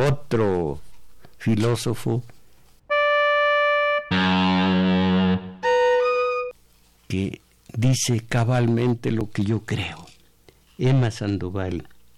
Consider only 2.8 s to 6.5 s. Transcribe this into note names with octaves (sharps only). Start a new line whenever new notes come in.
D5
F#2
B4 A#5
D#6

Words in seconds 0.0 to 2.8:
otro filósofo